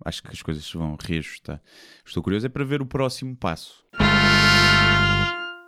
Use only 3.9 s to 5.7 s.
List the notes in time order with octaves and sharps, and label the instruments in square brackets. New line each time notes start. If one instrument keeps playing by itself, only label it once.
[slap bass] G1 G#3 [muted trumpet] A3 [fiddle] F4 [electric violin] F6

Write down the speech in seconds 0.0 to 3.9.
Acho que as coisas se vão reajustar. Estou curioso é para ver o próximo passo.